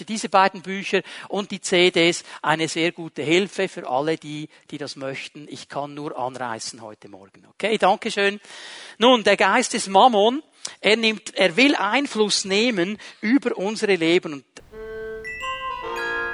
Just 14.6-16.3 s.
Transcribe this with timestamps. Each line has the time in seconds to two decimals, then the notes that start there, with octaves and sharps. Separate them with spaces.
14.72 A3
15.25 B6 E7
15.40 C5 C6 F7
15.70 B4
15.83 F3 A#4
15.96 F6 G#6 D#7